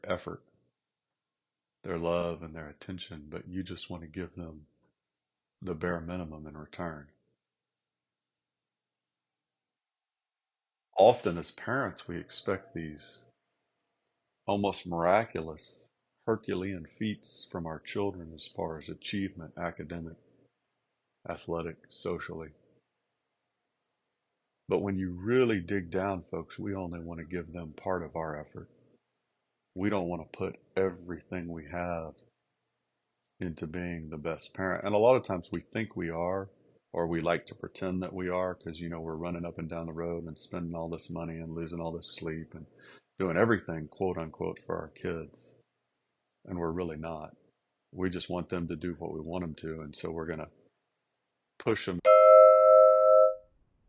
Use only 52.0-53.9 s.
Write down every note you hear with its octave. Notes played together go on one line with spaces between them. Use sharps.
C5 D#5 E6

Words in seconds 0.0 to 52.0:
effort their love and their attention, but you just want to give them the bare minimum in return. Often as parents, we expect these almost miraculous Herculean feats from our children as far as achievement, academic, athletic, socially. But when you really dig down, folks, we only want to give them part of our effort. We don't want to put everything we have into being the best parent. And a lot of times we think we are, or we like to pretend that we are because, you know, we're running up and down the road and spending all this money and losing all this sleep and doing everything, quote unquote, for our kids. And we're really not. We just want them to do what we want them to. And so we're going to push them